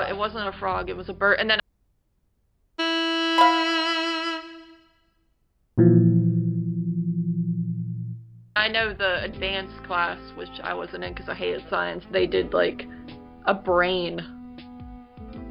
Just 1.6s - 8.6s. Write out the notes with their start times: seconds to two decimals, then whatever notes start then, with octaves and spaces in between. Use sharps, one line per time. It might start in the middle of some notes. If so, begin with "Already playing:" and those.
2.79 E4
3.38 F5 B5
5.78 A#2 E3 F3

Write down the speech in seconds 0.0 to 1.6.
not, it wasn't a frog. It was a bird. And then